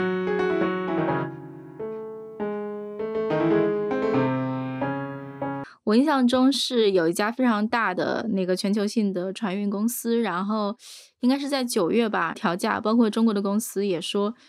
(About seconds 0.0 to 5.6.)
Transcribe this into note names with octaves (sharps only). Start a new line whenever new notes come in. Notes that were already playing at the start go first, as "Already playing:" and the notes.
Already playing: F#3 F#4
G#4
F#4
E4
F#3 F#4
E3 E4
D#3 D#4
C#3 C#4
A3
G#3
A3
A3
D#3 D#4
E3 E4
G#3 G#4
C4
A3
C3 C4
C#3 C#4
C#3 C#4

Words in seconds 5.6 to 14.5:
我印象中是有一家非常大的那个全球性的船运公司，然后应该是在九月吧调价，包括中国的公司也说